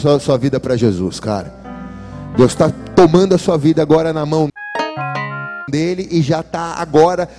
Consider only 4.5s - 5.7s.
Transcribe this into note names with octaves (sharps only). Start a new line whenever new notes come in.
G#5
D#4 A4 E5 A#5
C#3 C#4 F#5 C6 D#7
G#3 B5 C6 A#6
F4